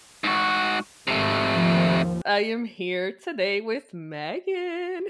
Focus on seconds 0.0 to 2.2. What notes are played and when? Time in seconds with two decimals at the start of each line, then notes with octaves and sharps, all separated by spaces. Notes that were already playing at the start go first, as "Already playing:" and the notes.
0.24 G#2 F#4
1.07 G#1 C3 A3
1.51 D#2 F3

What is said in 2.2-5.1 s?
I am here today with Meaghan.